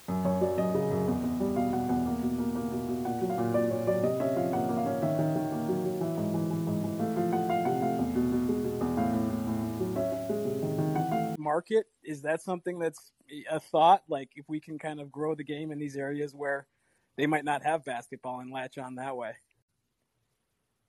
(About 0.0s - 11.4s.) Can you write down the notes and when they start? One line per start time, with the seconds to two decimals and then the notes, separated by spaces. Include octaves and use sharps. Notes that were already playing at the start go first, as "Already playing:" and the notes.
0.08 F#2
0.25 F#2 C#5
0.41 F#3 D5
0.58 F#2 D#5
0.74 C#3
0.91 F#2
1.07 E2
1.23 E2
1.40 G3
1.56 B2 F5
1.73 B2 F#5
1.89 E2 F#5
2.06 A#3
2.22 B2
2.38 A#3
2.55 A#3
2.72 B2
2.88 B2
3.05 A#2 F#5
3.21 F#3
3.30 F5
3.38 A#2
3.54 A#2 D5
3.71 A#2 C#5
3.87 F#3 D5
4.03 C3 D#5
4.20 C#4 E5
4.36 F3 F5
4.53 A#3 F#5
4.69 A#3
4.77 F5
4.86 C#4
5.02 D#3 E5
5.19 D#3
5.36 D#3
5.52 A#3
5.68 F#3
5.84 F#3
6.01 E3 E5
6.17 G#2
6.34 E3
6.50 E3
6.67 G#2
6.83 E3
6.99 A3 F5
7.16 F3 F5
7.33 A3 F#5
7.49 F3 F5
7.65 C3 F#5
7.82 A3 F5
7.99 E2
8.15 B2
8.32 B2
8.49 G#3
8.64 B2
8.81 E2
8.97 A2 F5
9.13 A2
9.30 A2
9.47 A2
9.64 A2
9.80 F#3
9.96 C#4 E5
10.12 C#4
10.29 G#3
10.45 C3
10.62 D#3
10.78 D#3
10.95 E3 F#5
11.12 A3 F5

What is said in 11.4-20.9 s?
market, is that something that's a thought? Like, if we can kind of grow the game in these areas where they might not have basketball and latch on that way.